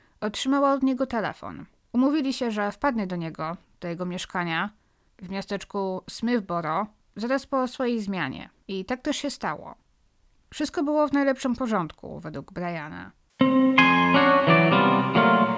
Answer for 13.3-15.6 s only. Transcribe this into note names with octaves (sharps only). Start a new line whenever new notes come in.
C4
F2 G#5 C6
C#4 D4 F#4 C#5
E3 F#3 D5
C3 G3 B3 F4
A#2 F#3 A3 A#3 F4